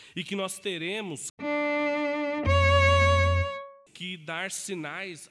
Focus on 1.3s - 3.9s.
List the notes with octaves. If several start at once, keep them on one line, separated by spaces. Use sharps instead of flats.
D4
F2 C#5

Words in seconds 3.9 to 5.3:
que dar sinais